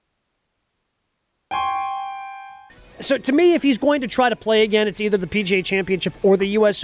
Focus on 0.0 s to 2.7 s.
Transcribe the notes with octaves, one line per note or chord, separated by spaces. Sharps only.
G5 G#5 C6 C#6